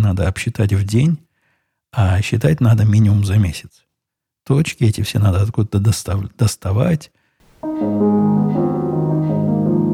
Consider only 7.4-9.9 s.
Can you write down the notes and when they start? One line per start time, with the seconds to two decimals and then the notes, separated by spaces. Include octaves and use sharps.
7.63 D#4
7.81 G#2
8.00 G#3
8.18 D#3
8.36 B3
8.55 F2
8.73 F#3
8.92 D#3
9.11 D#4
9.29 G#2
9.48 A#3
9.66 F3